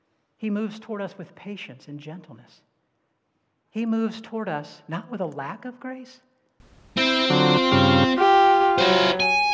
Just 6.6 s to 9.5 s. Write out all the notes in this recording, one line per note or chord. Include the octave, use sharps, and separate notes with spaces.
C4 E4
D3 F#3 F4
G2 C#3 F5
F4 G4
F#3 E4 C5
G#5